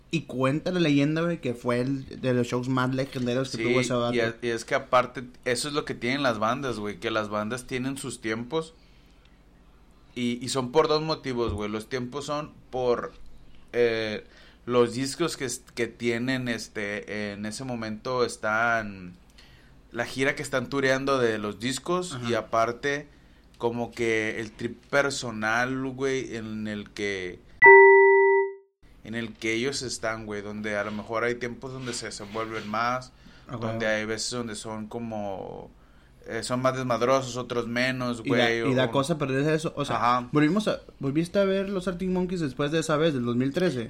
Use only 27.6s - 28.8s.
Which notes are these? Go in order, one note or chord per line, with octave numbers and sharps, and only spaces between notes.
G4 A#5 B6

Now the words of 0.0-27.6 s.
Y cuenta la leyenda, güey, que fue el de los shows más legendarios que Sí, tuvo ese vato. y es, y es que aparte, eso es lo que tienen las bandas, güey, que las bandas tienen sus tiempos y, y son por dos motivos, güey. Los tiempos son por eh, los discos que, que tienen, este, en ese momento están, la gira que están tureando de los discos Ajá. y aparte como que el trip personal, güey, en el que